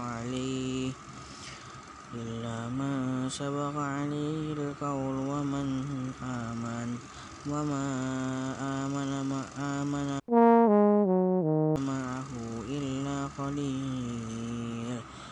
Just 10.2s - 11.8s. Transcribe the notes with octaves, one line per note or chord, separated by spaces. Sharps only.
A#3
G#3
F#3
D#3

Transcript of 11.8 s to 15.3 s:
معه إلا قليل